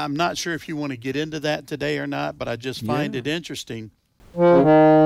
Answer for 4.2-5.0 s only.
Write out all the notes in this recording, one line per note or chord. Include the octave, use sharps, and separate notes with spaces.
F3
C#3
D#3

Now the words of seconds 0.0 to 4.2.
am not sure if you want to get into that today or not, but I just find yeah. it interesting